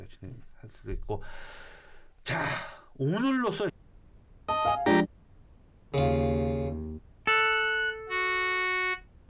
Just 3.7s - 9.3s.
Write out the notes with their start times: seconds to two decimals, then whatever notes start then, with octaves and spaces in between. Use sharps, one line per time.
4.49 D#5 A5
4.65 F5 G#5
4.86 F3 G#3 D4 G4 A#5
5.94 D#2 C#3 F4
7.27 A4 F#6
8.09 F#4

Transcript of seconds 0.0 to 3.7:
진행할 수도 있고. 자 오늘로서